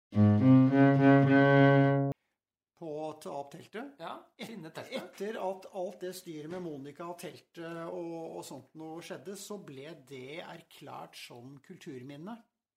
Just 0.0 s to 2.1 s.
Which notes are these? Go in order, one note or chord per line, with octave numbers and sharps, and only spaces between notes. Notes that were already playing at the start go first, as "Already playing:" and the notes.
G#2
C3
C#3
C#3
C#3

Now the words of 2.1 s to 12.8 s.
På å ta opp teltet. Ja, finne teltet? Etter at alt det styret med Monica og teltet og, og sånt noe skjedde, så ble det erklært som kulturminne.